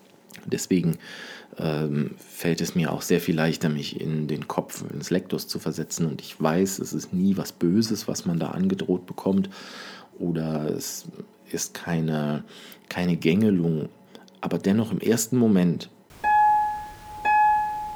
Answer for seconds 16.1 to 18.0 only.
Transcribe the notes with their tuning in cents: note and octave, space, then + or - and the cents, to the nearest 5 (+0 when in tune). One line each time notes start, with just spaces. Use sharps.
G#5 +30
G#5 +35